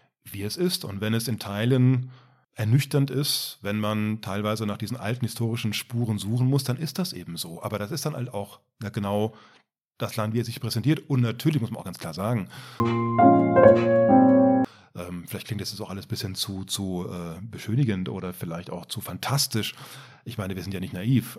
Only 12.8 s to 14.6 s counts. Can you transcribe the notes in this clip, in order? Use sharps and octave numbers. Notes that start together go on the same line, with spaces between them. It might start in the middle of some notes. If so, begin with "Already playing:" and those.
Already playing: A#2 C6
F3 G#3 C#4 F5
C5
A#2 C#5
G3 C4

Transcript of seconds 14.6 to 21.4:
ähm, vielleicht klingt das jetzt auch alles bisschen zu, zu äh, beschönigend oder vielleicht auch zu fantastisch. Ich meine, wir sind ja nicht naiv.